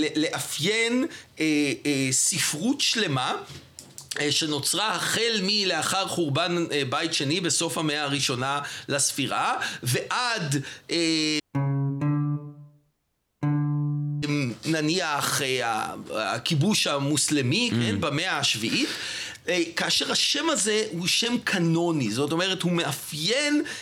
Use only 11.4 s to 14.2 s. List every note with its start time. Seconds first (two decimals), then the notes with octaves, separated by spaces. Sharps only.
11.55 C#3
12.01 D3
13.43 D3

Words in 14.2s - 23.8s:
נניח הכיבוש המוסלמי, כן, במאה השביעית כאשר השם הזה הוא שם קנוני, זאת אומרת הוא מאפיין